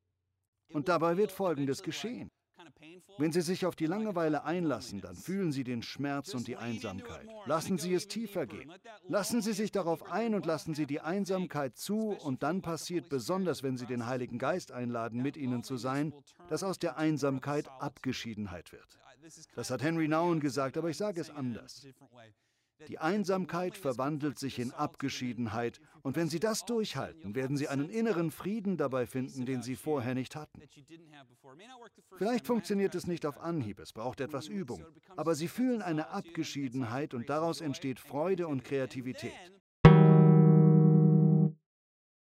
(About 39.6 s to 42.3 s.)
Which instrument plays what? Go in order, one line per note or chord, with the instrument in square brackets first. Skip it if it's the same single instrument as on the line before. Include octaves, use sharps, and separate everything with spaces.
[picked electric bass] D#3 F#3 G3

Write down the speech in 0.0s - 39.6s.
Und dabei wird Folgendes geschehen. Wenn Sie sich auf die Langeweile einlassen, dann fühlen Sie den Schmerz und die Einsamkeit. Lassen Sie es tiefer gehen. Lassen Sie sich darauf ein und lassen Sie die Einsamkeit zu und dann passiert besonders, wenn Sie den Heiligen Geist einladen, mit Ihnen zu sein, dass aus der Einsamkeit Abgeschiedenheit wird. Das hat Henry Nouwen gesagt, aber ich sage es anders. Die Einsamkeit verwandelt sich in Abgeschiedenheit und wenn Sie das durchhalten, werden Sie einen inneren Frieden dabei finden, den Sie vorher nicht hatten. Vielleicht funktioniert es nicht auf Anhieb, es braucht etwas Übung, aber Sie fühlen eine Abgeschiedenheit und daraus entsteht Freude und Kreativität.